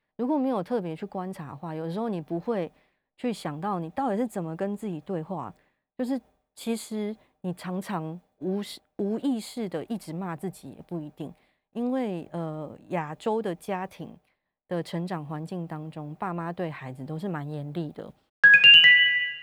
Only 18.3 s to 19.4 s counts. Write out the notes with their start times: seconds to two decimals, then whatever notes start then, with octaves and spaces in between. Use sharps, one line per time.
18.44 G#6
18.54 D#7
18.64 F7
18.74 F#7
18.84 B6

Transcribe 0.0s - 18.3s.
如果没有特别去观察的话，有时候你不会去想到你到底是怎么跟自己对话。就是其实你常常无无意识的一直骂自己，也不一定。因为呃，亚洲的家庭的成长环境当中，爸妈对孩子都是蛮严厉的，